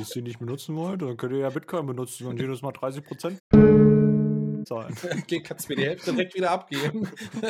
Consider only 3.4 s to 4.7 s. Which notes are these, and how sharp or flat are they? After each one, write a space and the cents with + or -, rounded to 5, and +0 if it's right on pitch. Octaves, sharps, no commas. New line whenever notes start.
D3 +15 G#3 +45